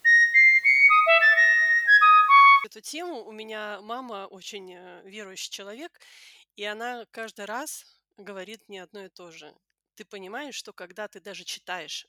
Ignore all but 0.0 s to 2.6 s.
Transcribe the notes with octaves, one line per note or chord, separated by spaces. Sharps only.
A#6
C7
C#7
D#6
E5
A6
A#6
G#6
D#6
C#6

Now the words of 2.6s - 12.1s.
эту тему. У меня мама очень э, верующий человек, и она каждый раз говорит мне одно и то же. Ты понимаешь, что когда ты даже читаешь